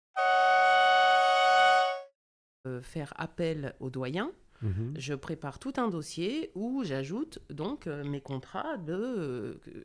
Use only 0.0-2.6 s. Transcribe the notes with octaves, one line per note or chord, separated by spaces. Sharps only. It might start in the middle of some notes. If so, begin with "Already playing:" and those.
C#5 D#5 F#5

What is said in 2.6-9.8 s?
faire appel au doyen. Mhm. Je prépare tout un dossier où j'ajoute donc euh, mes contrats de euh,